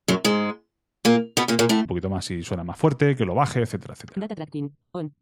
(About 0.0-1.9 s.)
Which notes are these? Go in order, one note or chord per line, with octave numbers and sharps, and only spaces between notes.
F#2 F#3
G#2 G#3
A#2 A#3
B2 B3
A#2 A#3
A#2 A#3
A2 A3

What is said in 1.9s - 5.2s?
poquito más y suena más fuerte, que lo baje, etcétera, etcétera.